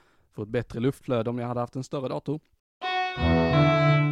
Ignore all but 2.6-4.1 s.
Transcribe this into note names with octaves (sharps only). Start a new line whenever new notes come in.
F#4
E2 F#4
D3 E4